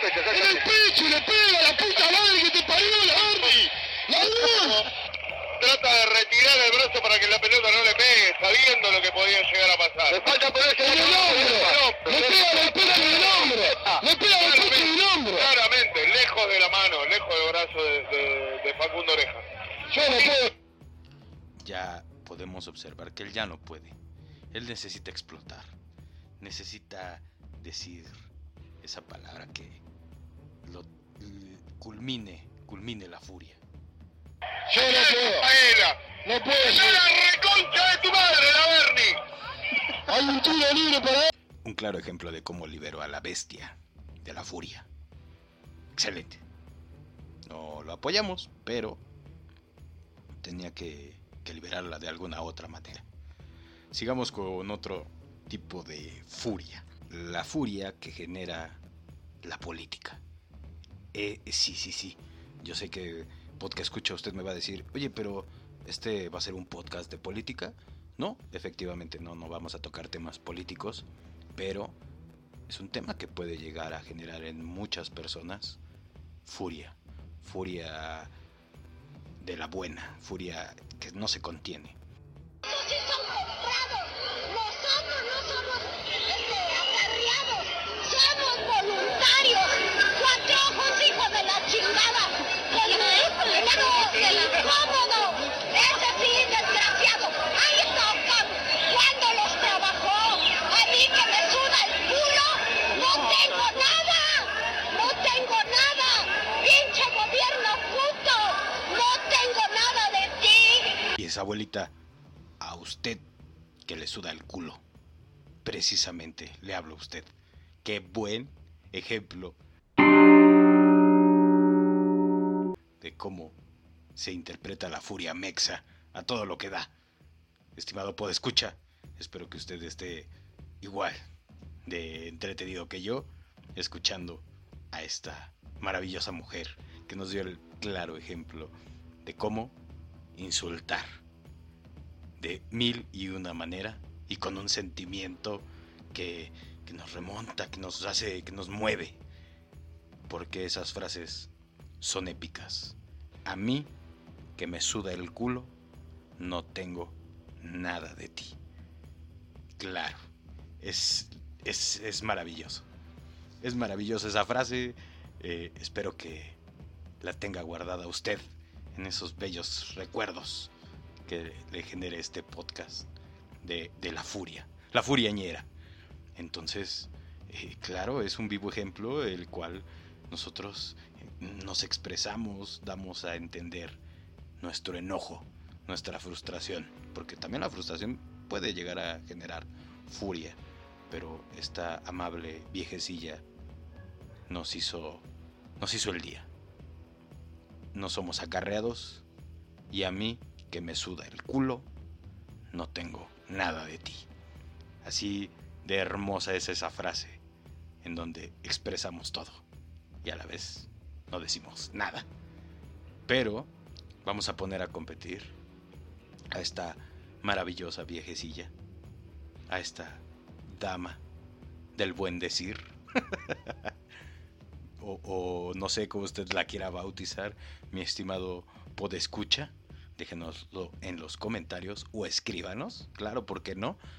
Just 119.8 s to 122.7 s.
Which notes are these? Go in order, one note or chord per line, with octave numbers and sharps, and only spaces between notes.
F#3 D4 D#4 G4 C6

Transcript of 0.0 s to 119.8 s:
pecho, en el pecho le pega la puta madre que te parió la Arby. ¡La Trata de retirar el brazo para que la pelota no le pegue, sabiendo lo que podía llegar a pasar. Le falta ponerse en el hombro. Le pega en el pecho del hombro. Le pega en el pecho del hombro. Claramente, lejos de la mano, lejos del brazo de, de, de Facundo Oreja. Yo no puedo. Ya podemos observar que él ya no puede. Él necesita explotar necesita decir esa palabra que lo culmine, culmine la furia. Yo no puedo. No puedo. ¡Es la reconcha de tu madre, la Bernie! Hay un tiro libre para él. Un claro ejemplo de cómo liberó a la bestia de la furia. Excelente. No lo apoyamos, pero tenía que, que liberarla de alguna otra manera. Sigamos con otro tipo de furia. La furia que genera la política. Eh, sí, sí, sí. Yo sé que podcast escucha usted me va a decir, oye, pero este va a ser un podcast de política. No, efectivamente no, no vamos a tocar temas políticos, pero es un tema que puede llegar a generar en muchas personas furia. Furia de la buena, furia que no se contiene. El incómodo, ese sí, desgraciado, ahí tocan, cuando los trabajó, a mí que me suda el culo, no tengo nada, no tengo nada, pinche gobierno puto, no tengo nada de ti. Y esa abuelita, a usted que le suda el culo, precisamente le hablo a usted. Qué buen ejemplo